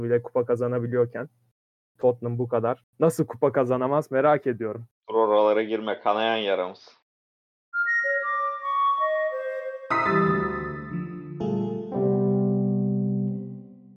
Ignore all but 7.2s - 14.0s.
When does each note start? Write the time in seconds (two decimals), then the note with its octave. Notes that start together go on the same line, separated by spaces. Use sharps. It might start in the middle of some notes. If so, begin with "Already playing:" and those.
7.74 F6
7.86 A#6
8.04 C#5
8.23 D6
8.63 C#6
9.00 D#5
9.31 C5
9.90 E4 A#5 C6 D#6 E6 B6
10.06 E3 G3 A6
10.26 D2
10.91 D3 F3
11.40 A#2 G3 A3 F4 G#4 A4
11.92 C3 G3 B3 C4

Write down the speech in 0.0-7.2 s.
bile kupa kazanabiliyorken Tottenham bu kadar. Nasıl kupa kazanamaz merak ediyorum. Oralara girme kanayan yaramız.